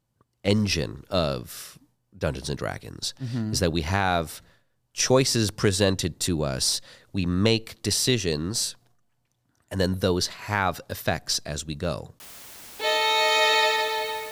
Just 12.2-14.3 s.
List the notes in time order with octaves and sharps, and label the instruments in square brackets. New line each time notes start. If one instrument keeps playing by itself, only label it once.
[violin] A4 D#5